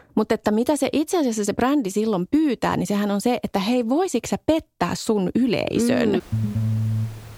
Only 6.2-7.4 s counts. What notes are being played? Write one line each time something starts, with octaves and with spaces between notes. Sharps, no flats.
A2
G#3
A2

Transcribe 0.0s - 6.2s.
Mutta että mitä se itse asiassa se brändi silloin pyytää, niin sehän on se, että hei, voisitko sä pettää sun yleisön?